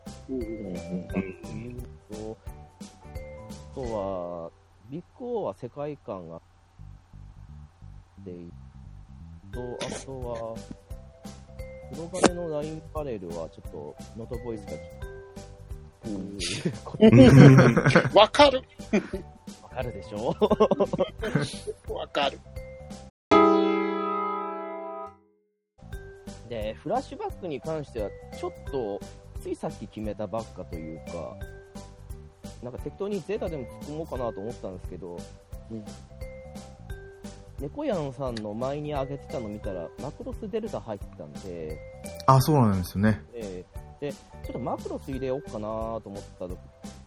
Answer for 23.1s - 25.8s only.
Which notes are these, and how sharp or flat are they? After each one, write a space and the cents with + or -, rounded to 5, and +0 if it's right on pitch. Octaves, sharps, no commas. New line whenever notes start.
G3 +0 E4 +0 G#4 +10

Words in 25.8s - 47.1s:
で、フラッシュバックに関しては、ちょっと、ついさっき決めたばっかというか、なんか適当にゼータでも突っ込もうかなと思ったんですけど、猫やんさんの前に上げてたの見たら、マクロスデルタ入ってたんで、あ、そうなんですよね。えーで、ちょっとマクロス入れようかなと思ったと、例